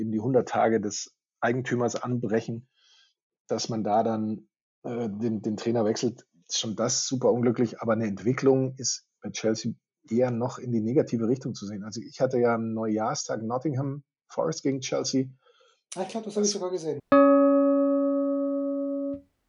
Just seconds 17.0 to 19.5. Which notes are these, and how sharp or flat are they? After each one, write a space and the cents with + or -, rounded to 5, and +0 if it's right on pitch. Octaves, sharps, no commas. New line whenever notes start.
C#4 +0 C#5 +25 D#6 +30